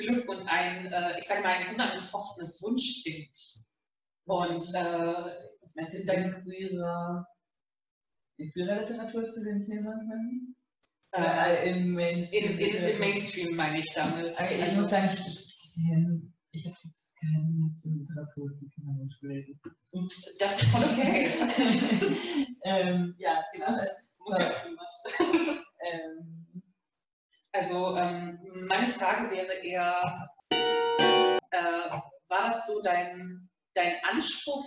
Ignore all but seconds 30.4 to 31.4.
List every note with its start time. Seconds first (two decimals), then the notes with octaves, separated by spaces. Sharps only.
30.51 A#4 F#5
30.99 F#4 B4 D5 G5